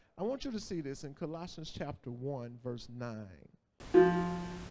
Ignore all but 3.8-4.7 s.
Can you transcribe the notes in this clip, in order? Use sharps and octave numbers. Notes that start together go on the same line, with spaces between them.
F3